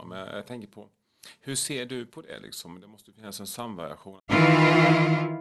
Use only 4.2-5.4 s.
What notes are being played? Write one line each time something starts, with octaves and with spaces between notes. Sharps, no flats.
D#3 E3 E4 F4 F5